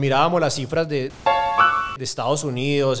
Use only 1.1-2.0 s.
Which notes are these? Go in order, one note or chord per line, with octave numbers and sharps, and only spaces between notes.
C#5 F5 A5
C#6 D6 E6 F#6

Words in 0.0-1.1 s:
mirábamos las cifras de,